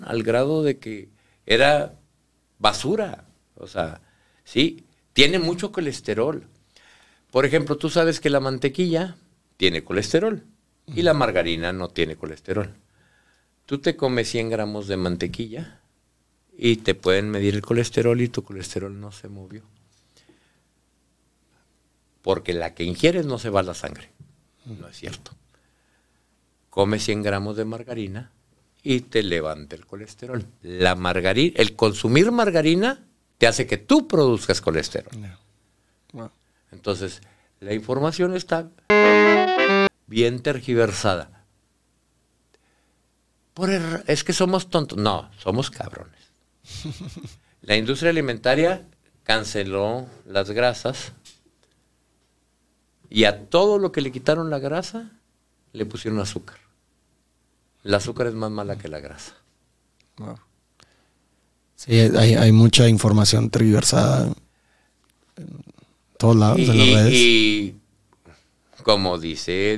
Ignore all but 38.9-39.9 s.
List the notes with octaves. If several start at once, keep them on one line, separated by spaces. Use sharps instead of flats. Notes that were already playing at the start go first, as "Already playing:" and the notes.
Already playing: G#3
A#3 C4 D#4
E4
F#4
F#4
C4 E4 G4
G3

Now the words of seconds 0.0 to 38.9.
al grado de que era basura. O sea, sí, tiene mucho colesterol. Por ejemplo, tú sabes que la mantequilla tiene colesterol y la margarina no tiene colesterol. Tú te comes 100 gramos de mantequilla y te pueden medir el colesterol y tu colesterol no se movió. Porque la que ingieres no se va a la sangre. No es cierto. Come 100 gramos de margarina y te levanta el colesterol. La margarina, el consumir margarina te hace que tú produzcas colesterol. Entonces, la información está